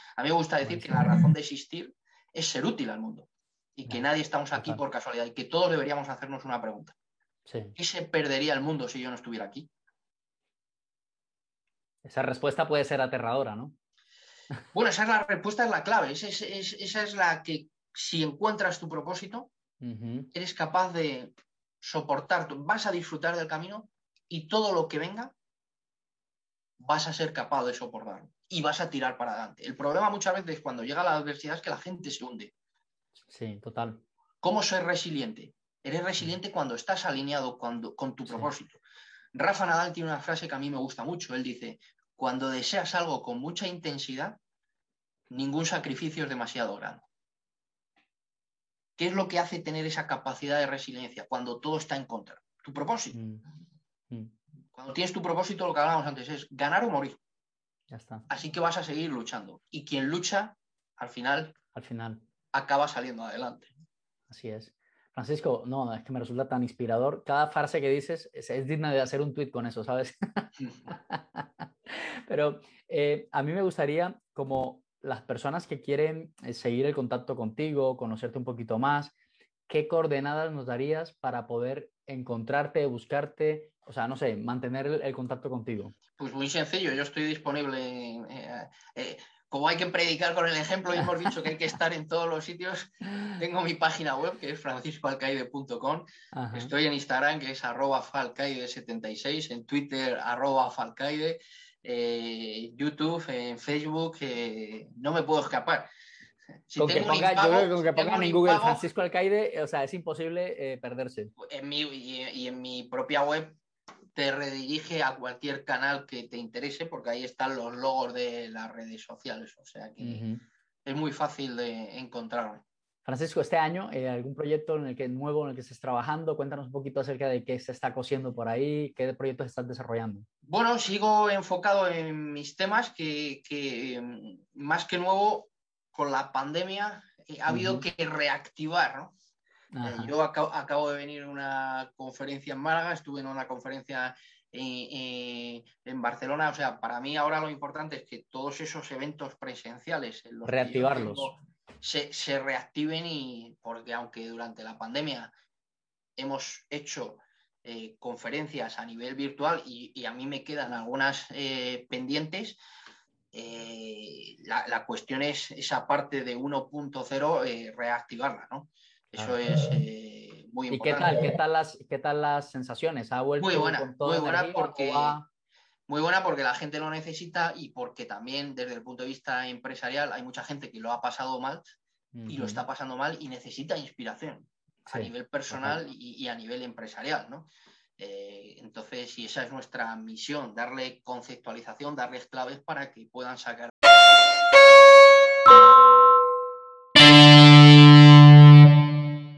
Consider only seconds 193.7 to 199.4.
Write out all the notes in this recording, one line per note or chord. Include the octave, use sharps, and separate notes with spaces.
F5
C#5
B4 C6 E6
D3 D4